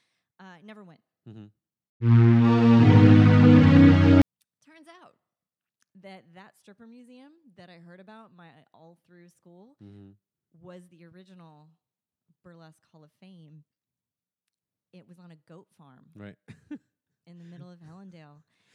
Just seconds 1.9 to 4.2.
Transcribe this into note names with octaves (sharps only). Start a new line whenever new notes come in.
A#2
A#3
G#2 D#3 B3
F#2 D#3 C#4
C#4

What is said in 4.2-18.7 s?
Turns out that that stripper museum that I heard about my all through school Mm-hmm. was the original burlesque Hall of Fame. It was on a goat farm Right. in the middle of Helendale.